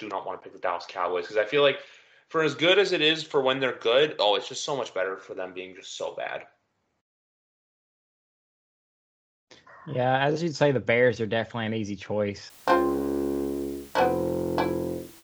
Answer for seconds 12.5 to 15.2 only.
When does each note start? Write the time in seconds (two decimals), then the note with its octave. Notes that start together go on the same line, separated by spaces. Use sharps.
12.68 C#2 C4 F4
13.95 F1 B3 C4 E4
14.58 E4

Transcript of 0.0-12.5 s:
do not want to pick the Dallas Cowboys because I feel like for as good as it is for when they're good, oh, it's just so much better for them being just so bad. Yeah, as you'd say, the Bears are definitely an easy choice.